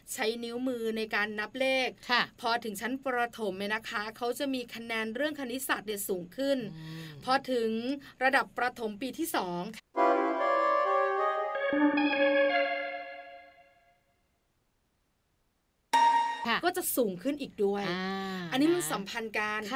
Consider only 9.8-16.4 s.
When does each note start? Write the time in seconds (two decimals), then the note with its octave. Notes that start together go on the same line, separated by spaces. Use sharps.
9.96 C#4 E4 F4 G4 B4 C6
10.13 E4
10.39 C#5 D5 C6
10.85 G4 C#5
11.19 G#4 D#5
11.55 C#5
11.72 D4
11.97 G#5
12.13 C#5
12.49 F5
15.93 A#5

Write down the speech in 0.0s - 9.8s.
ใช้นิ้วมือในการนับเลขค่ะพอถึงชั้นประถมเนี่ยนะคะเขาจะมีคะแนนเรื่องคณิตศาสตร์เนี่ยสูงขึ้นอืมพอถึงระดับประถมปีที่สอง